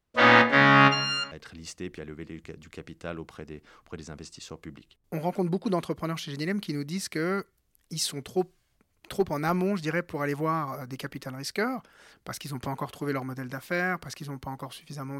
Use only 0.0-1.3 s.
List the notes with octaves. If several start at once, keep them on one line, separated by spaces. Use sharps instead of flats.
A#2 B3 C#4 D#4
C#3 G#3 C#4
F6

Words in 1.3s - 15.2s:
être listé, puis à lever du capital auprès des, auprès des investisseurs publics. On rencontre beaucoup d'entrepreneurs chez Genilem qui nous disent que ils sont trop trop en amont, je dirais, pour aller voir euh, des capital risqueurs, parce qu'ils n'ont pas encore trouvé leur modèle d'affaires, parce qu'ils n'ont pas encore suffisamment